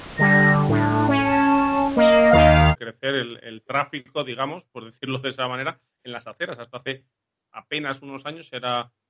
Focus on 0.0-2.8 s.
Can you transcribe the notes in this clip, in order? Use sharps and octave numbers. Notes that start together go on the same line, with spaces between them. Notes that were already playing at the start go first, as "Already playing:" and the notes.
D3 G3 A#6
A2 D4
C#4
A5
A#3 D#5
D#2 D#3 F5